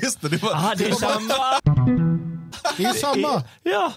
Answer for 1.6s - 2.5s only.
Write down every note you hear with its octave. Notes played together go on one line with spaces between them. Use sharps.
D3
B2
B3
E3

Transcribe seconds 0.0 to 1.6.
just det. Det, var, Aha, det är samma.